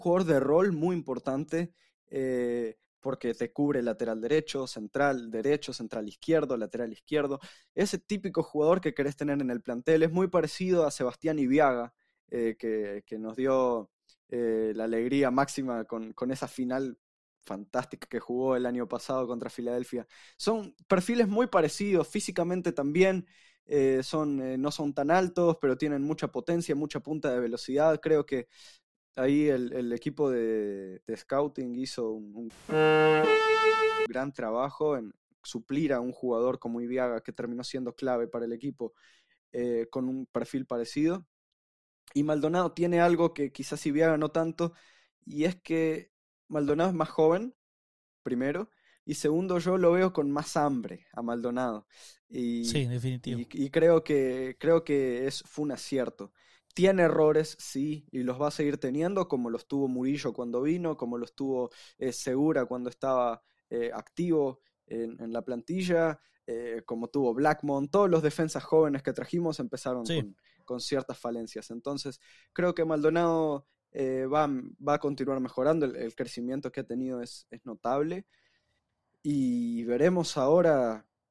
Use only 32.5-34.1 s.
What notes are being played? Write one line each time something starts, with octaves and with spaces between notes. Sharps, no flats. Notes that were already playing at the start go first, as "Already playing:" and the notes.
D#3
A4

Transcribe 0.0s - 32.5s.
jugador de rol muy importante. Eh, porque te cubre lateral derecho, central derecho, central izquierdo, lateral izquierdo. Ese típico jugador que querés tener en el plantel es muy parecido a Sebastián Iviaga, eh, que, nos dio la alegría máxima con, con, esa final fantástica que jugó el año pasado contra Filadelfia. Son perfiles muy parecidos, físicamente también. Eh, son, eh, no son tan altos, pero tienen mucha potencia, mucha punta de velocidad. Creo que ahí el, equipo de, scouting hizo un,